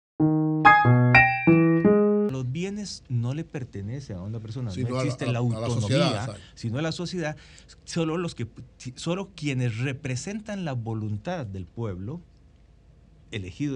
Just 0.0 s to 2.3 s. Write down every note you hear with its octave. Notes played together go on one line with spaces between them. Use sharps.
D#3
G#5 D#6 G#6 C7
B2
G5 A#6 D7 E7
E3
G#3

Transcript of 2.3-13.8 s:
los bienes no le pertenecen a una persona, Sino no existe a la- la, a la autonomía, sociedad, sino a la sociedad, solo los que solo quienes representan la voluntad del pueblo elegido